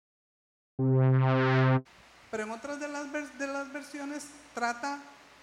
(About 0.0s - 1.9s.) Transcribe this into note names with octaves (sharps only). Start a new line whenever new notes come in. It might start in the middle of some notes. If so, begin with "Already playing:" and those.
C3